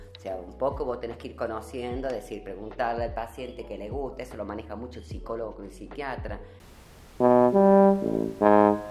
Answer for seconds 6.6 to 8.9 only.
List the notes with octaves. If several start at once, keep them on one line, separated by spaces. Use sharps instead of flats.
B2
G3
A1
G#2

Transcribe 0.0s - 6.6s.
O sea, un poco vos tenés que ir conociendo, decir, preguntarle al paciente que le gusta, eso lo maneja mucho el psicólogo con el psiquiatra,